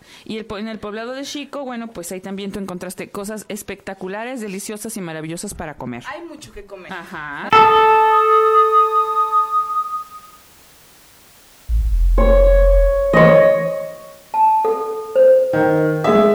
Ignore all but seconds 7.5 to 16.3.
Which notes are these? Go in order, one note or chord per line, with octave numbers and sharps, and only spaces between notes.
A4 D#6
A1
F1
C#5
E3 C#5 D#5
A5
A4
C5
D#3
G#3 E5 D#6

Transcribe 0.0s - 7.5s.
y el, en el poblado de Chico, bueno, pues ahí también tú encontraste cosas espectaculares, deliciosas y maravillosas para comer. Hay mucho que comer. Ajá.